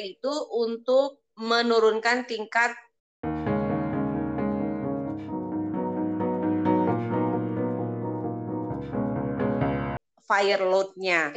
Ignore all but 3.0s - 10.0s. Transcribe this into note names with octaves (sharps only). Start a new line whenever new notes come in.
D#2
C#3 G#3 C#4
D#2
C#3 G#3 C#4
D#2
C#3 G#3 C#4
D#2
C#3 G#3 C#4
G#2
F#3 B3 D#4
G#2
F#3 B3 D#4
G#2
F#3 B3 D#4
G#2
F#3 B3 D#4
A#2
F#3 B3 D#4
A#2
F#3 B3 D#4
A#2
F#3 B3 D#4
A#2
F#3 B3 D#4
C#2
B2 G#3 C#4
C#2
B2 G#3 C#4
C#2